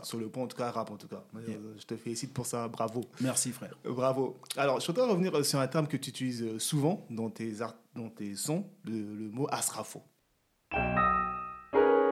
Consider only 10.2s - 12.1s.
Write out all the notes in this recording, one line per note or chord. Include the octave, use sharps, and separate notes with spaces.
B1 G5 E7
D#6 E6 A#6
C#4 D#4 G#4 A#4 B4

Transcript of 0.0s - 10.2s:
Sur le point, en tout cas, rap, en tout cas. Yeah. Je te félicite pour ça, bravo. Merci frère. Euh, Bravo. Alors, je voudrais revenir euh, sur un terme que tu utilises euh, souvent dans tes, art- dans tes sons, le, le mot asrafo.